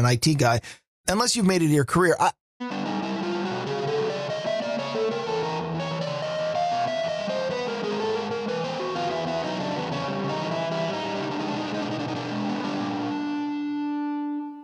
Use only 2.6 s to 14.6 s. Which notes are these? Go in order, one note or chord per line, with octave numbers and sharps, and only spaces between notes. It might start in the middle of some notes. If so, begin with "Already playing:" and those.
Already playing: B3
G3 D4
G3 D#4
G3 E4
G3 F4
G3
B2 F#4
C#3 G#4
C#3 A4
F#3
D5
C#3
F#3 D#5
A#3 E5
A#3 D5
C#3 C#5
A3 A4
C#3 A#4
E2 A4
E3 A#4
E2
E3
C#5
E3
D5
C#3
E2 D#5
E2
E2 F5
B2
E2 E5
E2
D#5
G3
C5
E2
B3 B4
G#3 A#4
G#3 G#4
A#4
G#2 A4
G#3 A#4
G#3 A#4
E3 B4
B3 C5
E2 F#4
B3 F4
E2 E4
B3 E4
F#3 D#4
C#3 D4
E2 B3
C#3 C#4
G3
C#3
D#4
E3
E3 E4
G3 E4
G3
D#4
G3
D4
C#3 D#4
D4
G#3 D#4
D4
B2 D#4
G#3 D4
D#4
B2 D4
D#4
B2 D4
D#4
B2 D4
G#3
B3
G3 D4
A#2
A#2